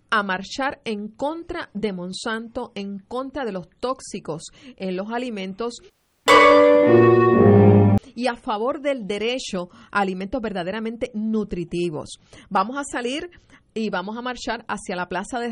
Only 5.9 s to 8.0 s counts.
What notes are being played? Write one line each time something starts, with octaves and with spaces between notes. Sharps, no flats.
D4 B4 C#5 D5
A#2 F#4
A#1 G#2 G3